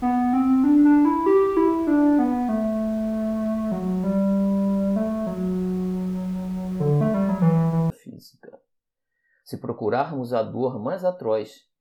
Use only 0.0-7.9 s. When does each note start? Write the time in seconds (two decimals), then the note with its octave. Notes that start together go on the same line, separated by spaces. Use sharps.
0.02 B3
0.33 C4
0.64 D4
0.85 D4
1.05 E4
1.26 G4
1.57 E4
1.87 D4
2.19 B3
2.49 A3
3.72 F#3
4.04 G3
4.96 A3
5.27 F#3
6.80 D3
7.01 A3
7.14 G3
7.29 F#3
7.42 E3
7.72 E3